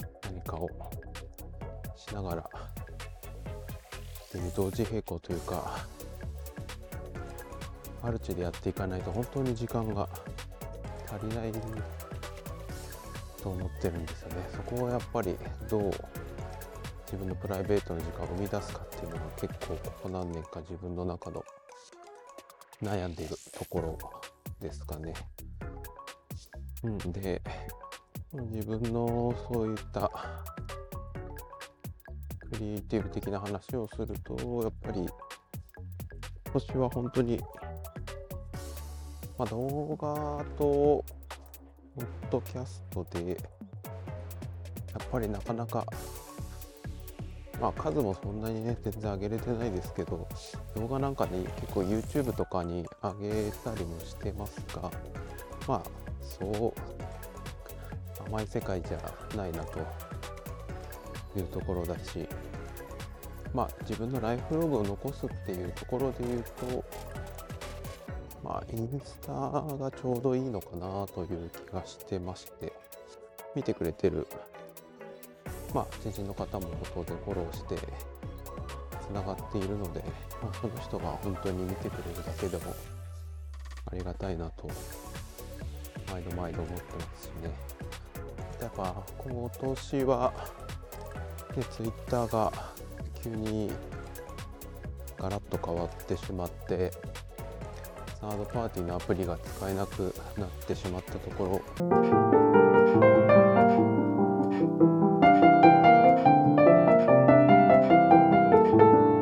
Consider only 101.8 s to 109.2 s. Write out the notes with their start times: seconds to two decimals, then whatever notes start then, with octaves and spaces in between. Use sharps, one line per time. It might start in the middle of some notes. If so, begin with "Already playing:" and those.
Already playing: F3
101.91 A#3 G4
102.11 A2 G4
102.32 D4 A4
102.54 G3 A#4
102.73 A#3 A#4
102.94 A2
103.02 C5
103.15 A2
103.29 D5
103.35 G3
103.56 A#3 F5
103.77 A2
103.98 D4
104.18 G3
104.39 D4
104.60 E3
104.80 E3
105.02 G3
105.22 D4 F5
105.42 E3 F5
105.63 E3 G5
105.84 A#3 F5
106.04 C4 F5
106.25 D3 G5
106.46 D3
106.58 D5
106.66 F3 E5
106.87 A#3 E5
107.08 C3 D5
107.28 D4 E5
107.49 G3 F5
107.70 C4 E5
107.90 E3 F5
108.11 E3 G5
108.31 G3 F5
108.52 A#3 A4
108.73 A2
108.79 A4
108.93 D4